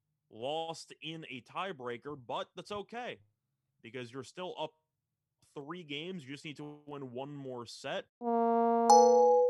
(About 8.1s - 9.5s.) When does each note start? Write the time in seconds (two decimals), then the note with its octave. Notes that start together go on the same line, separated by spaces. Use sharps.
8.23 A#3
8.90 B4 G#5